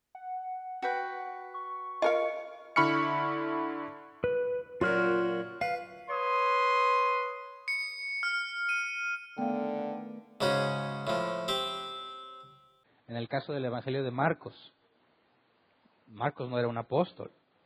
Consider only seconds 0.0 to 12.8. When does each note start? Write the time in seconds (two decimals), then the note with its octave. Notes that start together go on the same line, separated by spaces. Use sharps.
0.15 F#5
0.82 F#4 B4 G5
1.54 C#6
2.02 F4 A#4 D#5 F5 C#7
2.76 D3 E4 B5 C#6 F6 C#7
4.24 B4
4.81 F#2 A#2 F4 F#4 F6
5.61 B4 F5
6.09 B4 C#5 C6 D#6
7.68 C#7
8.23 F6
8.69 D#7
9.38 D3 D#3 A3 B3 F5 G5
9.78 B4
10.41 G#2 C#3 C#4 F#4
11.07 A2 F3
11.48 C4 G4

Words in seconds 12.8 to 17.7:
En el caso del Evangelio de Marcos, Marcos no era un apóstol,